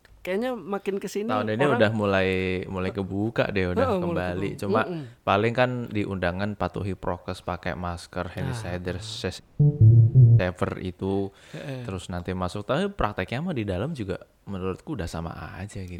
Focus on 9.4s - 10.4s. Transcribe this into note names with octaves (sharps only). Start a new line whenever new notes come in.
D3
A2
A#2
C3
A#2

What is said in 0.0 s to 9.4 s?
kayaknya makin ke sini Tahun ini orang- udah mulai mulai kebuka deh udah mulai kembali. kebuka. Cuma Mm-mm. paling kan di undangan patuhi prokes pakai masker, hand Ah, sanitizer,